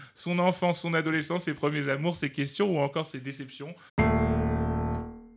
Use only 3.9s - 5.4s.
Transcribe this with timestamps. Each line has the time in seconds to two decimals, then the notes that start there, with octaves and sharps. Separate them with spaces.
3.98 D#1 A3 C7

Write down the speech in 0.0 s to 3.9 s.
son enfance, son adolescence, ses premiers amours, ses questions ou encore ses déceptions.